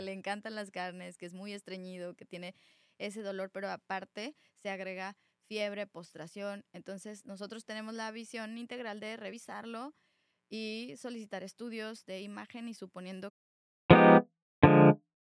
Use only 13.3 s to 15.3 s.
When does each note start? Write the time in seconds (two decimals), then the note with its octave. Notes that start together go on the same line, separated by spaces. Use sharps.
13.91 F3 G#3 B3 D#4 G4
14.63 D3 F3 G#3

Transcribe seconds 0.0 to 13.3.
le encantan las carnes, que es muy estreñido, que tiene ese dolor, pero aparte se agrega fiebre, postración. Entonces nosotros tenemos la visión integral de revisarlo y solicitar estudios de imagen y suponiendo